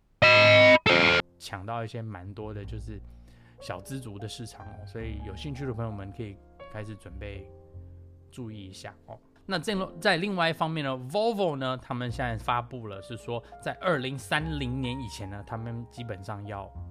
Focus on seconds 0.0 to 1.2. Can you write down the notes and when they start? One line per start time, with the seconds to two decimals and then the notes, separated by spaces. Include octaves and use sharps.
0.23 D#5 B5
0.87 A4 C5